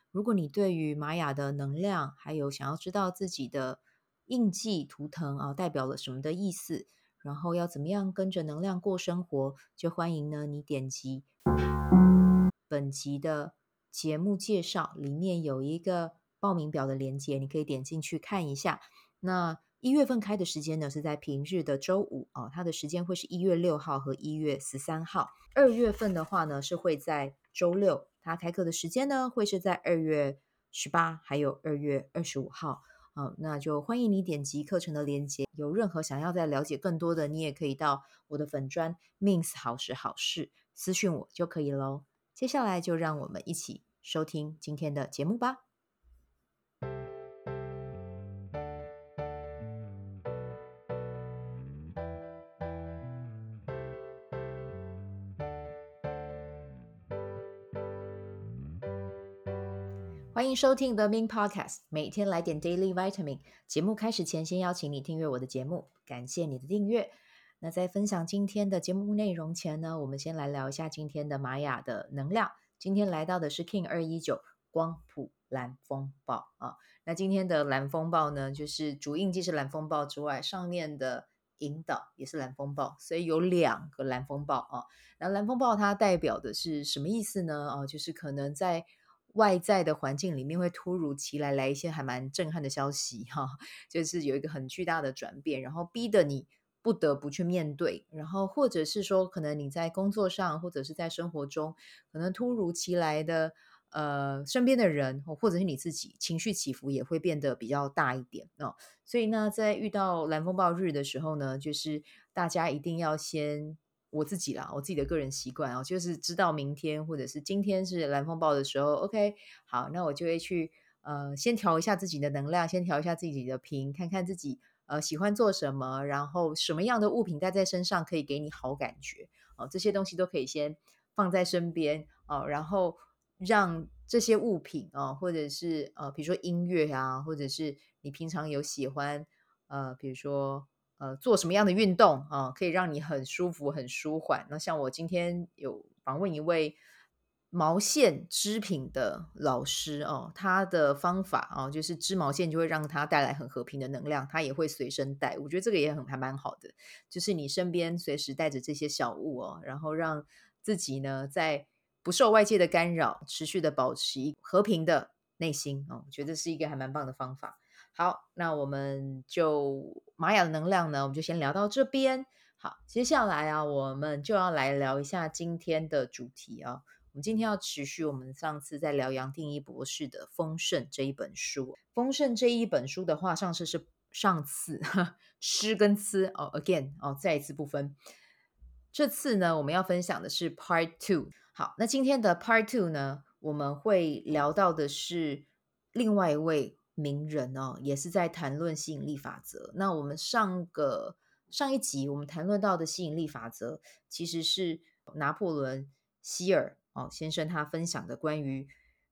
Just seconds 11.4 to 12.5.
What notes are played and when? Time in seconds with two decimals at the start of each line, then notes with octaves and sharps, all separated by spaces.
11.46 D2
11.92 F#3